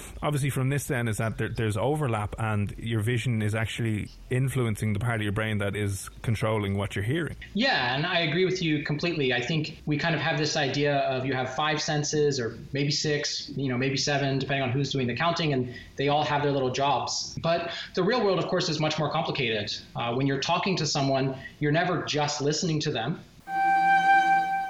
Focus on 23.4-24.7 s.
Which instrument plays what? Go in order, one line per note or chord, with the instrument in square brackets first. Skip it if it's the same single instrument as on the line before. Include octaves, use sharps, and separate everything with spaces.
[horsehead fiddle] G5